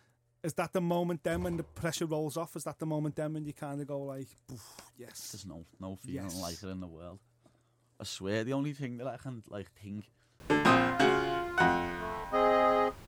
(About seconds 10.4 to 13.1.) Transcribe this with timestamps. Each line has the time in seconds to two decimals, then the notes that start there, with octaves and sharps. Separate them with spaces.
10.50 D3
10.65 A#1 C4 F4 D#6
10.99 C#3 F#4
11.58 F2 F#5
12.00 A3
12.33 C4 G#4 D#5